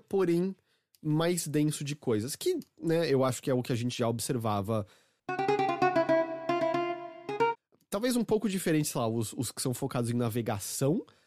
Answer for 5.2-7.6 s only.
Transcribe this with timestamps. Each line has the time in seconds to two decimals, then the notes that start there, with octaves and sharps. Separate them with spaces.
5.29 F#4
5.39 G4
5.48 G#4
5.59 G4
5.69 F4
5.82 F#4
5.96 E4
6.09 E4
6.49 F4
6.61 E4
6.74 F4
7.29 G#4
7.40 A#4